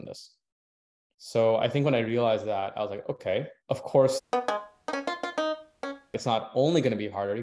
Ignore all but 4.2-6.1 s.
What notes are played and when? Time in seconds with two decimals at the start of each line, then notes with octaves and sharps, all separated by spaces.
4.33 B3
4.48 G#3
4.88 D#4
4.93 C#4
5.07 F4
5.23 F4
5.38 D#4
5.83 C#4